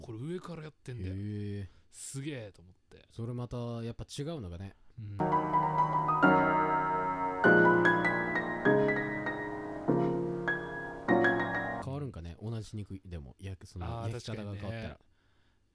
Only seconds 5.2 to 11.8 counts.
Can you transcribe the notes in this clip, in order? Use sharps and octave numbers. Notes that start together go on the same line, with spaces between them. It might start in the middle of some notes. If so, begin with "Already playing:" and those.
Already playing: D#2 D#3 F#3
B5
B5
A#5
B5
B5
D#6
F#2 D#3 F#3 C#4 F6
A#2 F3 G#3 D#4 F#6
B5
G#6
B6
A#6
C#3 G#3 D#4 G#6
B6
A#6
A#6
C#3 F3 A#3
G#6
A#2 F#3 C#4 F4 A#6
G#6
A#6
A#6